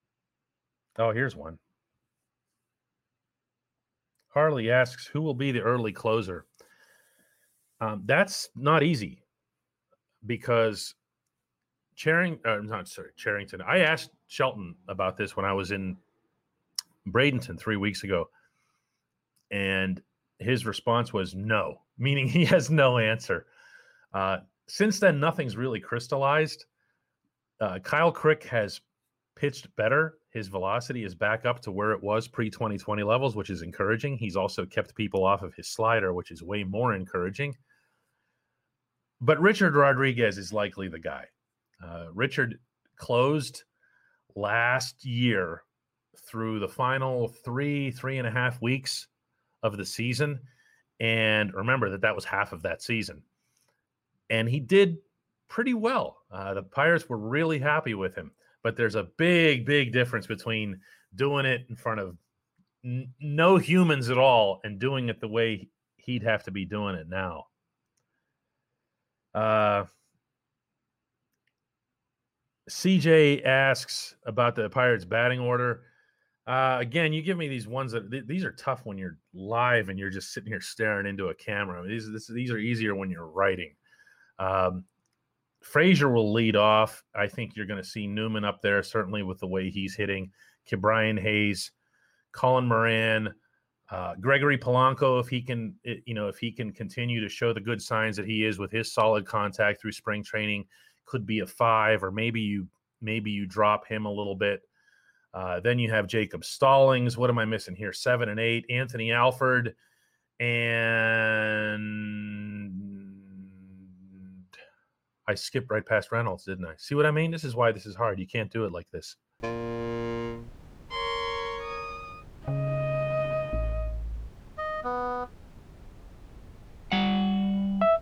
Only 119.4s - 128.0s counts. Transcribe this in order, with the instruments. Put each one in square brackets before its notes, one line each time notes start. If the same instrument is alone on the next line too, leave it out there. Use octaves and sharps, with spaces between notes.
[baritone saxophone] A#2
[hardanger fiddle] A#4 C#5 [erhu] C6
[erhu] D#6
[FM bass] C#3 [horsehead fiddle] D#5
[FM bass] A1
[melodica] D#5
B3
[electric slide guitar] G3 F#5
[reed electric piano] E5